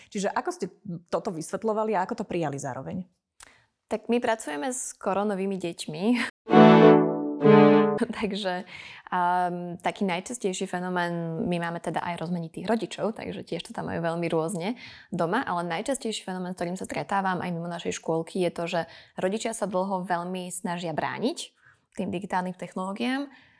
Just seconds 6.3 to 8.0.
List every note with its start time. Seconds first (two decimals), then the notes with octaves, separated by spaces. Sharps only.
6.50 E3 A3 D4 F#4 A4
7.42 D3 G#3 D4